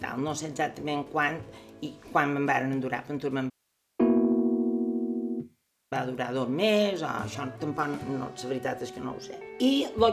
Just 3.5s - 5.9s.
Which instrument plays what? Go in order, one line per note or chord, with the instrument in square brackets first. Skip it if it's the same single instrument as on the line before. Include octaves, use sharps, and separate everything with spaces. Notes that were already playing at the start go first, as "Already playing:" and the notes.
[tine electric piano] A#3 B3 E4 F#4 A#4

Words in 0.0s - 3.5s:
tal, no sé exactament quan, i quan me'n van durar, Pentur me'n